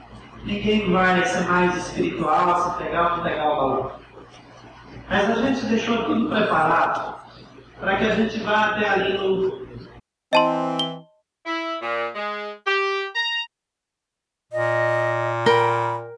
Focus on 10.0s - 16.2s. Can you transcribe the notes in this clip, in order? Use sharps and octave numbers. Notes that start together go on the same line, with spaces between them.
E3 C4 D#5 A5 C6
G7
E4
A#2
G#3
G4
A#5
A#2 D#5
A#4 G5 B5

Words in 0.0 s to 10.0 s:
Ninguém vai ser mais espiritual se pegar ou não pegar o balão. Mas a gente deixou tudo preparado para que a gente vá até ali no